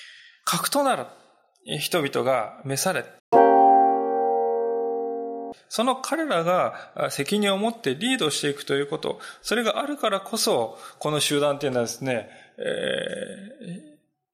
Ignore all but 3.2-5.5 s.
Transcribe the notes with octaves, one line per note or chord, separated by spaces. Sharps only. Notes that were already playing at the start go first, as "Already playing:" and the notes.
A#3 C#4 G4 G5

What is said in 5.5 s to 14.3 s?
その彼らが責任を持ってリードしていくということ、それがあるからこそ、この集団というのはですね、えー、